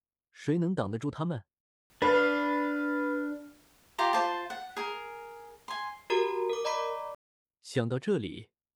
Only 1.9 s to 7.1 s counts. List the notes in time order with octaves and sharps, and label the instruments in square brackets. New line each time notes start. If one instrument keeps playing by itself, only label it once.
[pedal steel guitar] D4 F5 [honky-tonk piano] B4
[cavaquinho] F4 G4 A#5 C6
F4 C5 A5
F#5
G#4 A#4
G#5 C6
[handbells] F#4 G4 A#4 A#5
A#4 D6
D5 D#5 A#5 B5 D6 B6